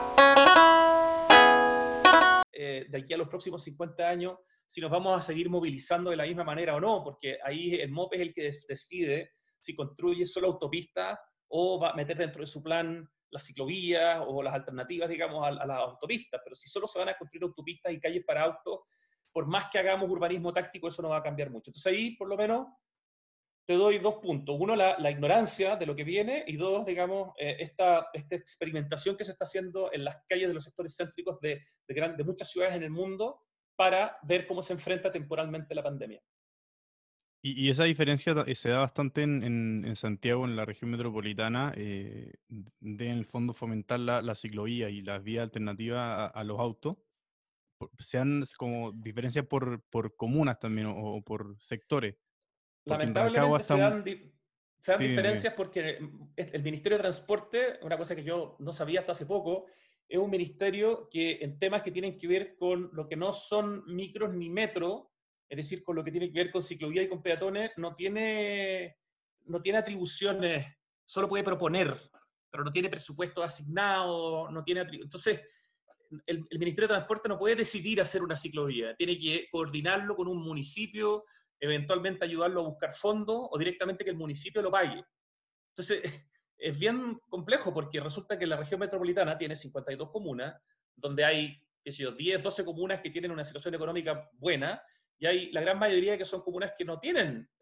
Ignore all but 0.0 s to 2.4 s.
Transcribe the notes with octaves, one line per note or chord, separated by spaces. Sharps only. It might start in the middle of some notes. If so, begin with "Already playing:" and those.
Already playing: C#3 F#3 B3
C#4
C#4
F#4
E4
C#3 E3 B3 G#4
F#4
E4
F#4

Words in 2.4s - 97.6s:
eh, de aquí a los próximos 50 años si nos vamos a seguir movilizando de la misma manera o no, porque ahí el MOP es el que decide si construye solo autopistas o va a meter dentro de su plan las ciclovías o las alternativas, digamos, a, las autopistas. Pero si solo se van a construir autopistas y calles para autos, por más que hagamos urbanismo táctico, eso no va a cambiar mucho. Entonces ahí, por lo menos, te doy dos puntos. Uno, la, ignorancia de lo que viene y dos, digamos, eh, esta, experimentación que se está haciendo en las calles de los sectores céntricos de, muchas ciudades en el mundo para ver cómo se enfrenta temporalmente la pandemia. Y, esa diferencia se da bastante en, Santiago, en la región metropolitana, eh, de en el fondo fomentar la, ciclovía y las vías alternativas a, los autos. sean como diferencias por comunas también o, por sectores. Lamentablemente se dan, diferencias porque el Ministerio de Transporte, una cosa que yo no sabía hasta hace poco, es un ministerio que en temas que tienen que ver con lo que no son micros ni metros, es decir, con lo que tiene que ver con ciclovía y con peatones, no tiene, no tiene atribuciones, solo puede proponer, pero no tiene presupuesto asignado, no tiene entonces el, Ministerio de Transporte no puede decidir hacer una ciclovía, tiene que coordinarlo con un municipio, eventualmente ayudarlo a buscar fondos o directamente que el municipio lo pague. Entonces, es bien complejo porque resulta que la región metropolitana tiene 52 comunas, donde hay, qué sé yo, 10, 12 comunas que tienen una situación económica buena y hay la gran mayoría que son comunas que no tienen